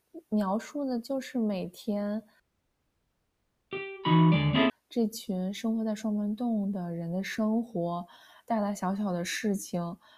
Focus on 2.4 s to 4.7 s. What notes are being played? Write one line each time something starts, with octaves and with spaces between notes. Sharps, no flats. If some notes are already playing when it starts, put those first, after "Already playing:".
G4
E3 D#4 F#4 B5
D#2 D3 G#3 D5
A#3 C4 C#4 E4 G#4 A4